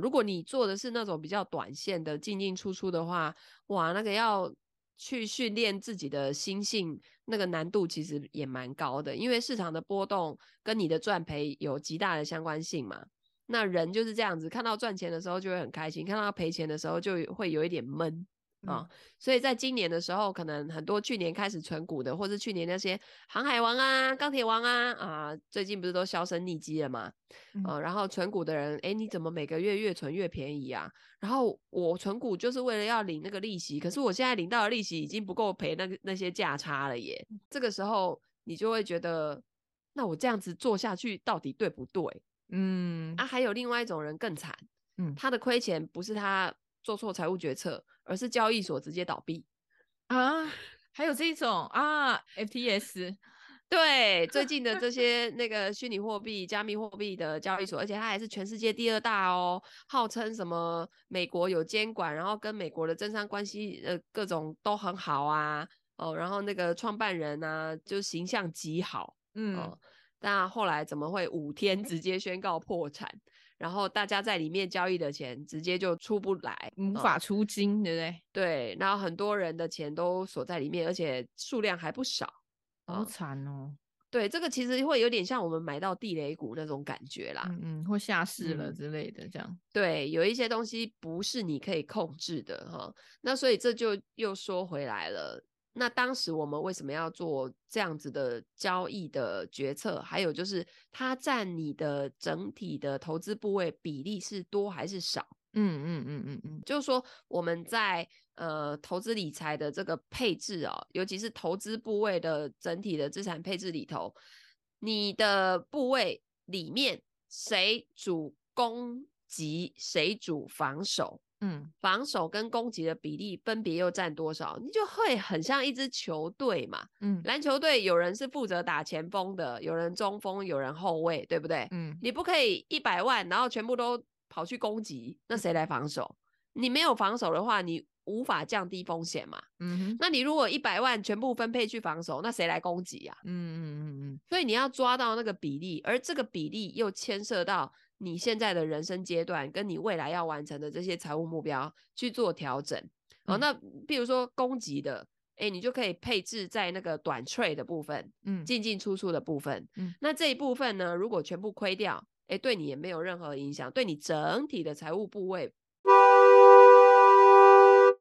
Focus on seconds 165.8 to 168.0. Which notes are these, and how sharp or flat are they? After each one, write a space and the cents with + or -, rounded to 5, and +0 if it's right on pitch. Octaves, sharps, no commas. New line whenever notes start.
G4 +0 B4 -5